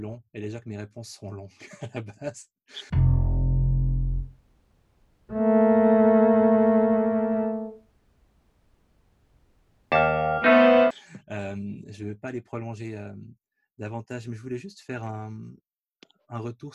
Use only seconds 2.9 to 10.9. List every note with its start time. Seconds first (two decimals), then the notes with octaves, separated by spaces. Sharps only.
2.92 F1 C3
5.33 A3 A#3
9.92 D#2 A5 D6 F6
10.44 A3 B3 D#4 B4 C5 E5 C#7